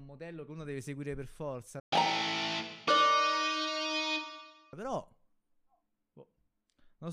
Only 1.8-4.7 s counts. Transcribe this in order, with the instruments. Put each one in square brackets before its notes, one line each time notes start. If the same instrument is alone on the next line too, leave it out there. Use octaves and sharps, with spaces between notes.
[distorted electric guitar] E3 A3 [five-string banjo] G5 G#5 A#5
[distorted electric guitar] D#4 [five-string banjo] A#4 D5 [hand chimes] D6 F#6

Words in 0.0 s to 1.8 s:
modello che uno deve seguire per forza,